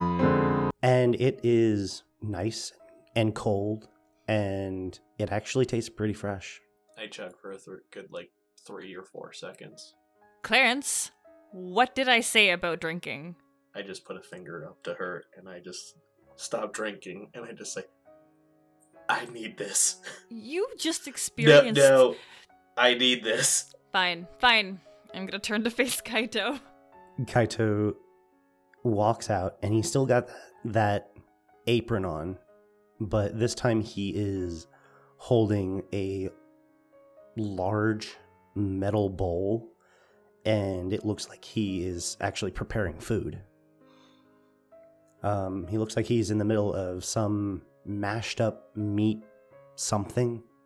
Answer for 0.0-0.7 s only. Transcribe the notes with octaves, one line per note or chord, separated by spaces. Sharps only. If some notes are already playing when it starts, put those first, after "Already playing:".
Already playing: F2 B5
D3 G#3 C4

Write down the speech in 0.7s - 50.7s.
And it is nice and cold and it actually tastes pretty fresh. I chug for a th- good like 3 or 4 seconds. Clarence, what did I say about drinking? I just put a finger up to her and I just stop drinking and I just say I need this. You just No, experienced. no. I need this. Fine, fine. I'm gonna turn to face Kaito. Kaito walks out and he's still got that apron on, but this time he is holding a large metal bowl and it looks like he is actually preparing food. Um, he looks like he's in the middle of some mashed up meat something.